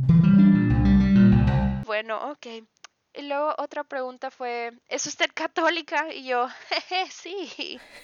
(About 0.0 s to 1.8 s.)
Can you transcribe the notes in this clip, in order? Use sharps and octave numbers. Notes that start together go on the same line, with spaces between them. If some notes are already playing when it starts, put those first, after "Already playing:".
Already playing: C3
E3
G3
D4
A#2
C2
G3
G3
A#2
C2
C2